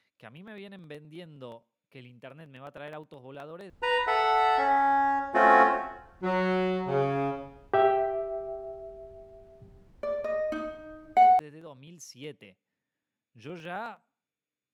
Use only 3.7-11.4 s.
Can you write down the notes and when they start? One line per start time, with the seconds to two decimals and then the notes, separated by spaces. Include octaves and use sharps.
3.82 B4 A#5
4.07 A4 E5 F#5
4.58 C#4
5.34 A3 C4 C#4 F4 F#4
6.23 F#3
6.87 C#3
7.74 G4 E5 G5
10.03 D5
10.24 D#5
10.52 D#4
11.17 F#5